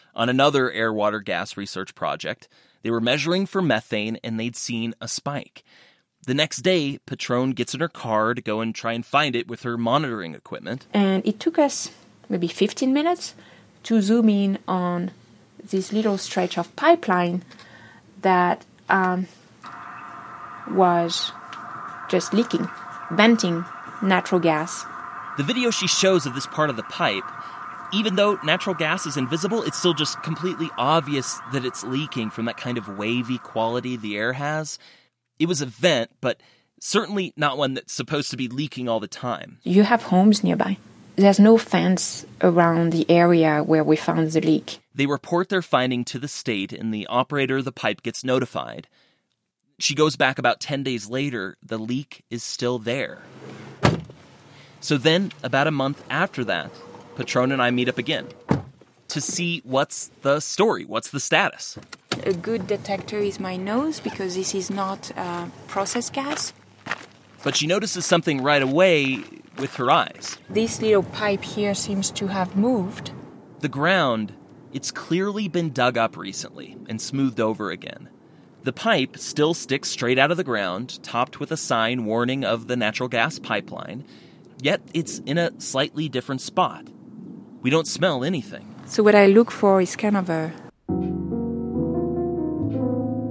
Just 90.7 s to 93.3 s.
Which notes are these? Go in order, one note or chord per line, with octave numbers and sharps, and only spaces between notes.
E2 C#3 E3 F#3
A#3
E2 C#3 E3 B3
F4
F4
D#4
A2 E3 C#4
C4
B3
B3